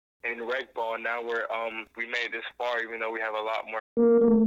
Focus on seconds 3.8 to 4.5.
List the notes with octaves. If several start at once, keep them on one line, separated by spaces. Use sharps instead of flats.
A#3
A#3
A3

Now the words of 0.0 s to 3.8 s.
in rec ball. And now we're um we made this far, even though we have a lot more